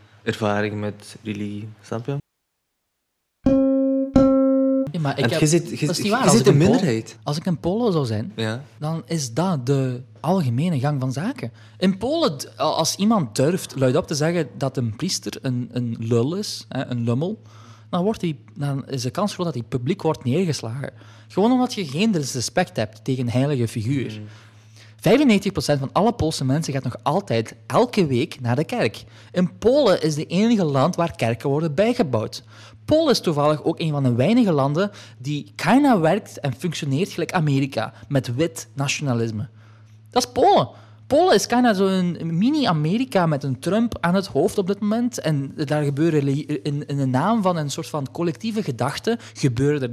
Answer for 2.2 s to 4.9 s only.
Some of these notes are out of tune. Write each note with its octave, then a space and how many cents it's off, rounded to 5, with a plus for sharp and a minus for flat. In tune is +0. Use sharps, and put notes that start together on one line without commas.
C4 +45
C4 +35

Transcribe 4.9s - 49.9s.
Ja, maar ik en heb- je zit, je, dat is niet je waar. Als zit in een minderheid. Als ik een Polen zou zijn, Ja. dan is dat de algemene gang van zaken. In Polen, als iemand durft luidop te zeggen dat een priester een, een lul is, een lummel, dan, wordt die, dan is de kans groot dat hij publiek wordt neergeslagen. Gewoon omdat je geen respect hebt tegen een heilige figuur. 95% van alle Poolse mensen gaat nog altijd elke week naar de kerk. In Polen is het enige land waar kerken worden bijgebouwd. Polen is toevallig ook een van de weinige landen die bijna werkt en functioneert gelijk Amerika, met wit nationalisme. Dat is Polen. Polen is bijna zo'n mini-Amerika met een Trump aan het hoofd op dit moment. En daar gebeuren in, in de naam van een soort van collectieve gedachte gebeuren er